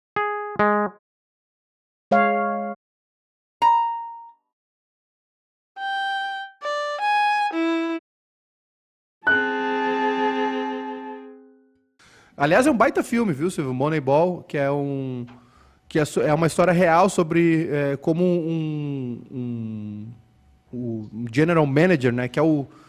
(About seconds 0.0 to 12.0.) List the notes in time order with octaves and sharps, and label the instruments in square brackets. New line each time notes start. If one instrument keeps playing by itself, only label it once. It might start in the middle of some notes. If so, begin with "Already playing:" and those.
[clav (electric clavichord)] G#4
G#3
[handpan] G#3 C#5 F5
[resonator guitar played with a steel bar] A#5
[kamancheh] G5
D5
G#5
E4
[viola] C4 G#4 [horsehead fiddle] A5 [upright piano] F#6